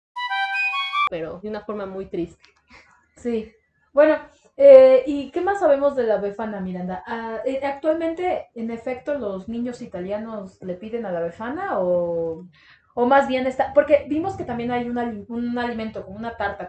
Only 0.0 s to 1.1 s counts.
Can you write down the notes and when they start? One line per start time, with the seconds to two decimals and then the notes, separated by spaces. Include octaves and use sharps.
0.16 B5
0.30 G5
0.54 D#7
0.72 C#6
0.93 D6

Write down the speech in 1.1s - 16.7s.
Pero de una forma muy triste. sí. Bueno, eh, ¿y qué más sabemos de la Befana, Miranda? Ah, eh, actualmente, en efecto, los niños italianos le piden a la Befana o, o más bien está, porque vimos que también hay un, un alimento como una tarta,